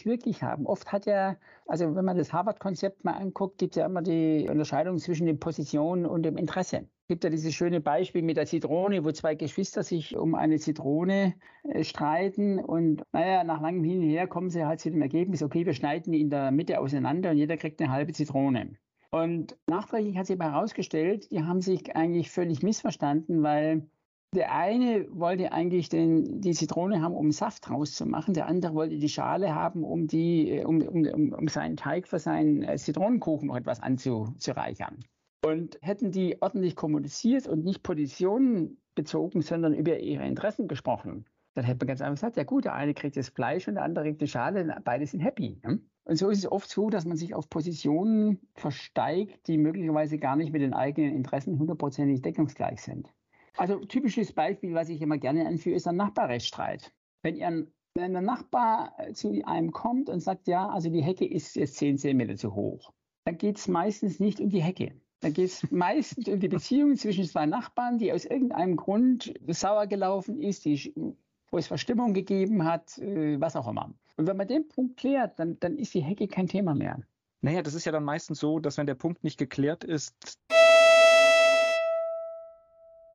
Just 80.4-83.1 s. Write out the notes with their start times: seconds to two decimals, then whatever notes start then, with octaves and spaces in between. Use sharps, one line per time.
80.52 E5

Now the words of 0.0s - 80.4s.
wirklich haben. Oft hat er, also wenn man das Harvard-Konzept mal anguckt, gibt es ja immer die Unterscheidung zwischen den Positionen und dem Interesse. Es gibt ja dieses schöne Beispiel mit der Zitrone, wo zwei Geschwister sich um eine Zitrone äh, streiten und naja, nach langem Hin und Her kommen sie halt zu dem Ergebnis, okay, wir schneiden die in der Mitte auseinander und jeder kriegt eine halbe Zitrone. Und nachträglich hat sich herausgestellt, die haben sich eigentlich völlig missverstanden, weil der eine wollte eigentlich den, die Zitrone haben, um Saft rauszumachen. Der andere wollte die Schale haben, um, die, um, um, um seinen Teig für seinen äh, Zitronenkuchen noch etwas anzureichern. Und hätten die ordentlich kommuniziert und nicht Positionen bezogen, sondern über ihre Interessen gesprochen, dann hätte man ganz einfach gesagt, ja gut, der eine kriegt das Fleisch und der andere kriegt die Schale, beide sind happy. Ne? Und so ist es oft so, dass man sich auf Positionen versteigt, die möglicherweise gar nicht mit den eigenen Interessen hundertprozentig deckungsgleich sind. Also typisches Beispiel, was ich immer gerne anführe, ist ein Nachbarrechtsstreit. Wenn, ihr, wenn der Nachbar zu einem kommt und sagt, ja, also die Hecke ist jetzt 10 cm zu hoch, dann geht es meistens nicht um die Hecke. Da geht es meistens um die Beziehung zwischen zwei Nachbarn, die aus irgendeinem Grund sauer gelaufen ist, die, wo es Verstimmung gegeben hat, äh, was auch immer. Und wenn man den Punkt klärt, dann, dann ist die Hecke kein Thema mehr. Naja, das ist ja dann meistens so, dass wenn der Punkt nicht geklärt ist,